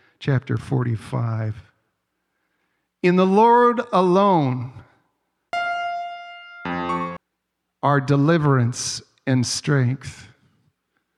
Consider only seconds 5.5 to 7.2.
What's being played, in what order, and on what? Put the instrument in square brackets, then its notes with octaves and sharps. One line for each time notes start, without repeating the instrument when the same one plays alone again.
[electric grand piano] F5
F2
C#6